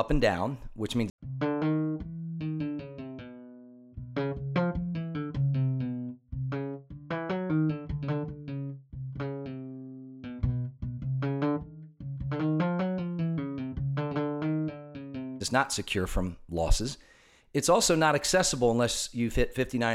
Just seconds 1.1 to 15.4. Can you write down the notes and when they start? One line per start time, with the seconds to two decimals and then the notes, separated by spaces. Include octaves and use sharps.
1.22 C3
1.41 D3
1.61 D#3
2.00 E3
2.40 D#3
2.60 D3
2.79 C#3
2.98 C3
3.18 B2
3.97 B2
4.16 C#3
4.36 C#3
4.56 F3
4.75 F3
4.95 E3
5.15 D3
5.34 C#3
5.54 C3
5.80 B2
6.32 C3
6.52 C#3
6.90 D3
7.10 E3
7.29 F#3
7.49 D#3
7.69 D3
7.89 D3
8.02 C#3
8.08 D3
8.28 D3
8.47 C#3
8.93 C3
9.15 C3
9.19 C#3
9.45 C3
10.23 B2
10.43 B2
10.82 B2
11.02 C3
11.22 C#3
11.42 D3
11.61 D#3
12.00 C#3
12.20 C#3
12.31 D3
12.39 D#3
12.60 F3
12.79 F#3
12.98 F3
13.19 E3
13.37 C#3
13.57 C3
13.77 C#3
13.97 D3
14.11 C#3
14.15 D3
14.42 D#3
14.68 D3
14.94 C#3
15.14 C3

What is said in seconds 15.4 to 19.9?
it's not secure from losses. It's also not accessible unless you've hit 59